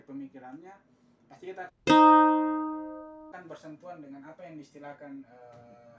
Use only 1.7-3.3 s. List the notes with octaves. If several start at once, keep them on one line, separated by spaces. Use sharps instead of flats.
D#4 C5